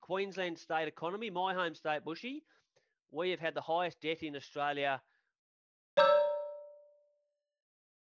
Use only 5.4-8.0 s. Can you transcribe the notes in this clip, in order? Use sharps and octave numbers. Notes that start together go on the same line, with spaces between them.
C#5 D5 A#5 D6 E6 G6